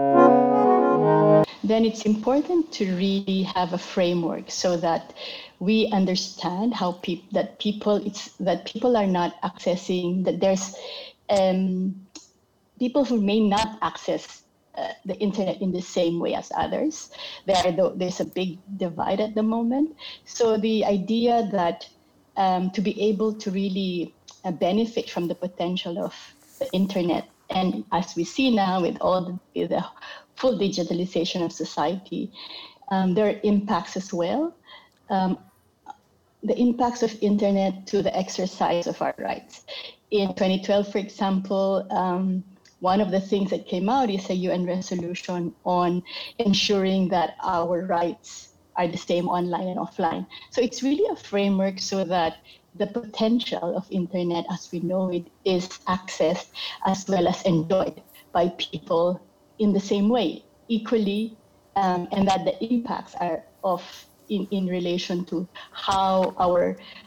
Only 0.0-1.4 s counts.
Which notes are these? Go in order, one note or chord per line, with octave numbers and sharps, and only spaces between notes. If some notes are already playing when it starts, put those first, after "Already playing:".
Already playing: C#3
B3 C#4 F4
G#3 G#4
F#4
C#4 F4
D#3
D#4
D#4